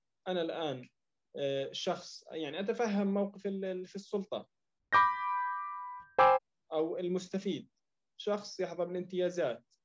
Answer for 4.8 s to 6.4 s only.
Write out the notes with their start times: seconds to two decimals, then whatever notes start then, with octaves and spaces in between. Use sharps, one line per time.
4.93 B5 D6 G6 A#6
6.18 C5 G5 G#5 B5 D6 E6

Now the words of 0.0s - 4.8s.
أنا الآن شخص يعني أتفهم موقف في السلطة